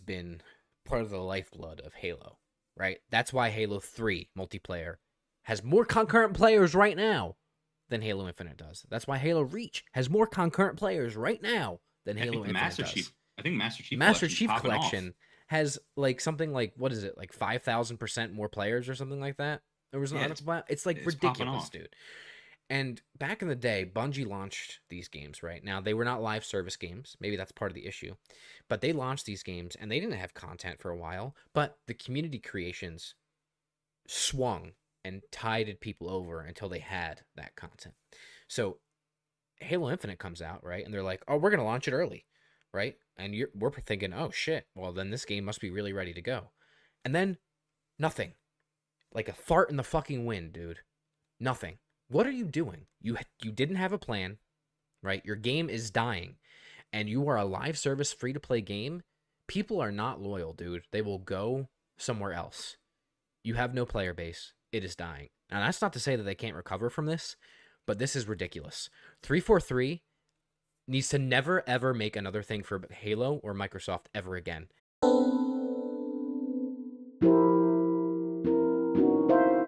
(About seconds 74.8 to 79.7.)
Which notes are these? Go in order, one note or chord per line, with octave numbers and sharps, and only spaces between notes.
B3 C4 D4 A4 B4
F3 E4 G4 A#4 C5
C4 E4 A#4
B3 C#4 D#4 F#4 A#4
E4 C5 E5 F5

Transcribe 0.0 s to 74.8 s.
been part of the lifeblood of Halo, right? That's why Halo 3 multiplayer has more concurrent players right now than Halo Infinite does. That's why Halo Reach has more concurrent players right now than I Halo Infinite Master does. Chief. I think Master Chief. Master Chief popping off. Collection has like something like what is it like five thousand percent more players or something like that, There was Yeah, about it's like it's ridiculous, dude. And back in the day, Bungie launched these games, right? Now they were not live service games. Maybe that's part of the issue. But they launched these games and they didn't have content for a while, but the community creations swung and tided people over until they had that content. So Halo Infinite comes out, right? And they're like, "Oh, we're going to launch it early." Right? And we're thinking, "Oh shit. Well, then this game must be really ready to go." And then nothing. Like a fart in the fucking wind, dude. Nothing. What are you doing? You you didn't have a plan, right? Your game is dying, and you are a live service free to play game. People are not loyal, dude. They will go somewhere else. You have no player base. It is dying. Now that's not to say that they can't recover from this, but this is ridiculous. 343 needs to never ever make another thing for Halo or Microsoft ever again.